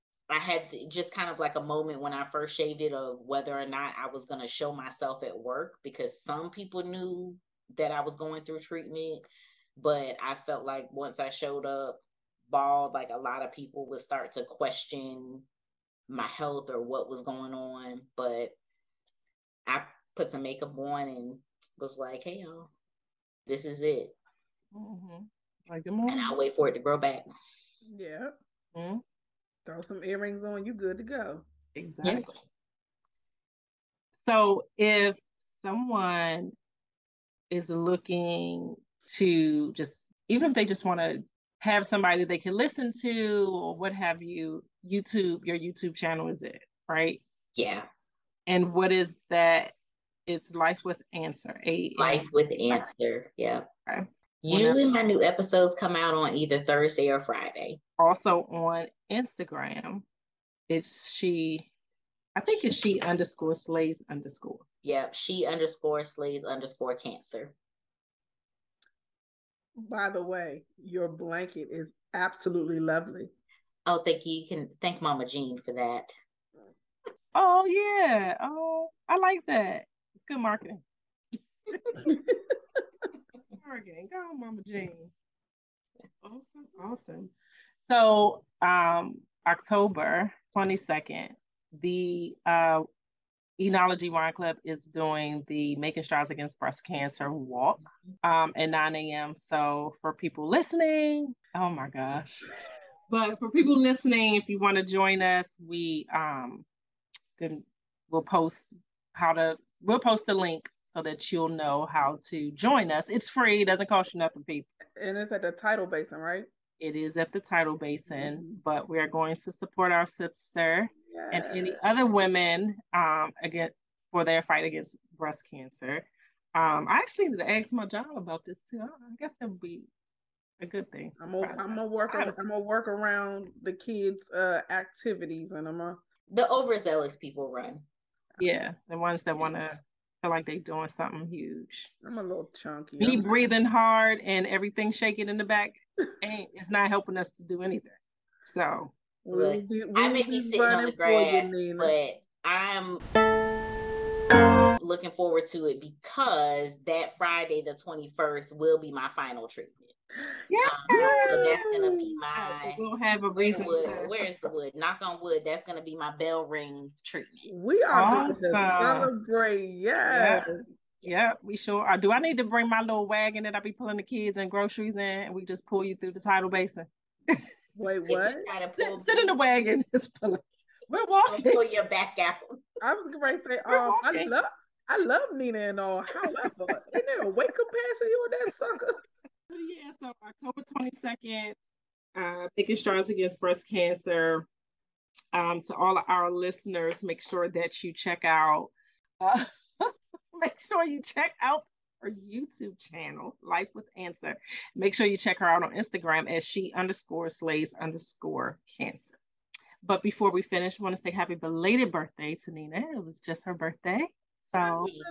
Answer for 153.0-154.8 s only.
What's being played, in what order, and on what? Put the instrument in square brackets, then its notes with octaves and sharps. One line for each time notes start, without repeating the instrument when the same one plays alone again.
[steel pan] A3 E5 [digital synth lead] A4
[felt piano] F#2 G#6 [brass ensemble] A#3 C5 [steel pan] A#4 F#5